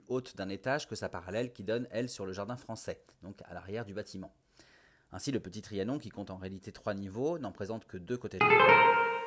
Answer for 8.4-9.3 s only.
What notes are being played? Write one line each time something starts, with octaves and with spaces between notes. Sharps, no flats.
G#4
A4
C5
A#4